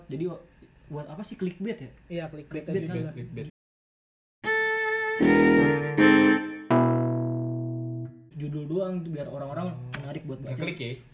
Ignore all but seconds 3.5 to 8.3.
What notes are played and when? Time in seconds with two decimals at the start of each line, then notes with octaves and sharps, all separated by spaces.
4.44 A4
5.20 E1 B3 A#4
5.59 D3
5.98 G#2 C4 A4
6.70 B2 E4